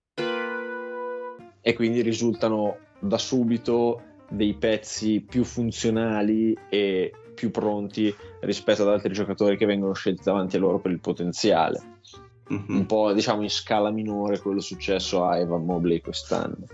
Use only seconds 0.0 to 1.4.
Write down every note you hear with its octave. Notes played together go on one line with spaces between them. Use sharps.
A#3 F4 B4 G5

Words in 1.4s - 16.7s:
e quindi risultano da subito dei pezzi più funzionali e più pronti rispetto ad altri giocatori che vengono scelti davanti a loro per il potenziale. Mm-hmm. Un po' diciamo in scala minore quello successo a Evan Mobley quest'anno.